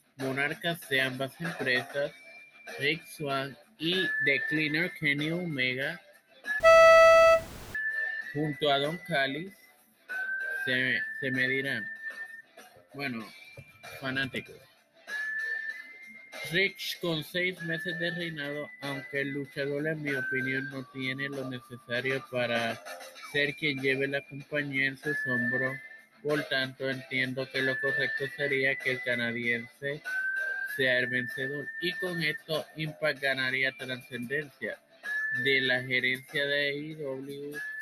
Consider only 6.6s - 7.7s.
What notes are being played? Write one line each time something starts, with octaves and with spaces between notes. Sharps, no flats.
E5